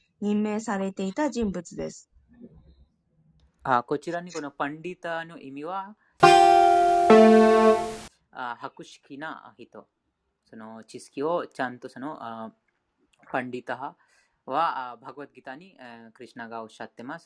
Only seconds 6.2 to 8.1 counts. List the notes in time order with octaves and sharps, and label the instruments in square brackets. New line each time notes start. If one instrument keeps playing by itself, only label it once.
[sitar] F4 G4
[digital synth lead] A3